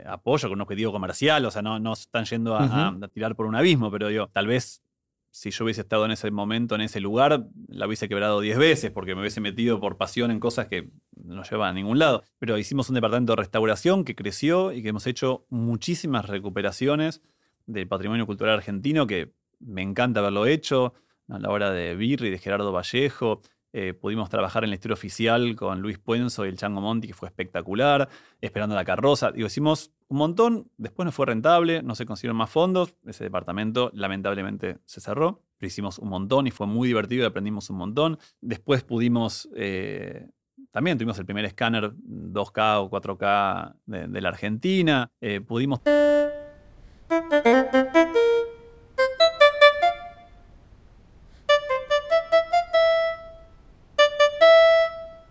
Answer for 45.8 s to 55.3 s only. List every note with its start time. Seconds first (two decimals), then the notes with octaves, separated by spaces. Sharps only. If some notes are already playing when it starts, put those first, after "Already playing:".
45.86 D4
47.11 E4
47.32 D4
47.45 A#3
47.53 C4
47.74 C4
47.95 E4
48.15 A#4
48.99 C5
49.20 E5
49.41 D5
49.61 D5
49.82 F5
51.49 D5
51.70 C5
51.90 D5
52.11 E5
52.32 E5
52.53 F5
52.74 E5
53.99 D5
54.20 D5
54.41 E5